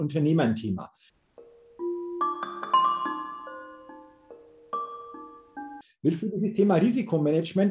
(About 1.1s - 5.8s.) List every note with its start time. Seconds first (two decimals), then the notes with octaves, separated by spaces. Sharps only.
1.38 A#4
1.79 F4
2.21 D#4 D6
2.43 D#6
2.63 A4 D#6
2.74 C6
2.84 D6
3.05 D#4 D#6
3.47 C5
3.89 D#4
4.31 A#4
4.73 A#4 D6
5.14 D#4
5.57 D4